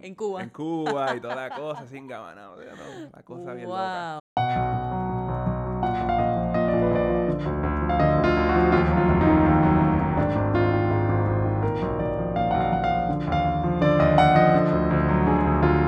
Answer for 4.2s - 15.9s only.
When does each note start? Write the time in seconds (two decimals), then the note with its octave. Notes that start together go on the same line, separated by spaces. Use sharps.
4.37 B2 F#5
4.56 B1
4.73 B1
4.91 F#3
5.09 B2
5.28 B1
5.46 B1
5.65 F#3
5.83 A#2 F#5
6.01 A#1
6.09 F5
6.18 A#1 D#5
6.36 F3
6.54 A#2 D#5
6.68 D5
6.73 A#1
6.82 B4
6.91 A#1 D5
7.09 F3
7.27 D3
7.46 D2
7.63 D2
7.81 F3
7.89 F5
7.99 D3 D#5
8.18 D2
8.24 F4
8.37 D2
8.49 F#4
8.55 F3
8.72 D#2 F4
8.91 F#3
8.97 F4
9.09 F1
9.21 D#4
9.27 D#3
9.46 D#2
9.63 F#3
9.81 F1
10.00 D#3
10.17 G#2 D4
10.36 G#1
10.54 G#1 F4
10.73 D#3
10.90 G#2
11.09 G#1
11.27 G#1
11.45 D#3
11.63 A#2 A#4
11.82 B1
11.99 B1 D5
12.18 F3
12.36 A#2 F5
12.51 B1 F#5
12.61 F5
12.72 B1 F#5
12.84 F5
12.90 F3
13.09 D3
13.27 D#2 F5
13.45 D#2
13.64 F3
13.81 D3 D5
13.99 D#2 D#5
14.18 D#2 F#5
14.35 F3 D#5
14.54 D3
14.73 D2
14.91 D2
15.09 F#3
15.26 D3 G#4
15.45 D2
15.62 D2 F4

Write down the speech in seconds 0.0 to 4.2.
En Cuba. En Cuba y toda la cosa, sin gabanado, ¿no? La cosa bien loca.